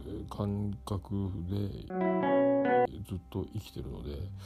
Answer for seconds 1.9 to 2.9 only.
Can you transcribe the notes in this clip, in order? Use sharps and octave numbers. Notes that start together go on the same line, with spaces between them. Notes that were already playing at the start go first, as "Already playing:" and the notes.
Already playing: F#3
E4
B2 C#4
B2 B3